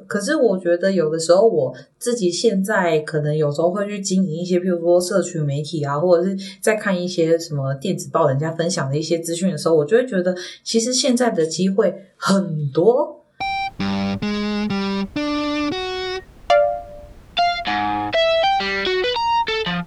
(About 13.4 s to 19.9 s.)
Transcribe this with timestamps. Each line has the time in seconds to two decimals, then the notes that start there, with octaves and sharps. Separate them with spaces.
13.41 G5
13.80 G2
14.22 G#3
14.70 G3
15.16 D4
15.72 F#4
16.50 D5 F5
17.39 F5
17.67 G#2
18.14 E5
18.43 G5
18.60 G3
18.86 F#4
19.04 B4
19.16 A#5
19.48 A4
19.66 F3